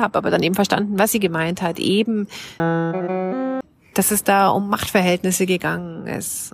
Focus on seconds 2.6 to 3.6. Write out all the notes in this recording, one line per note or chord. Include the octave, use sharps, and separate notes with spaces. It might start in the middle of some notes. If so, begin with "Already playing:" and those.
Already playing: E3
F#3
F3
F#3
C4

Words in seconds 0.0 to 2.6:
Habe aber dann eben verstanden, was sie gemeint hat. Eben,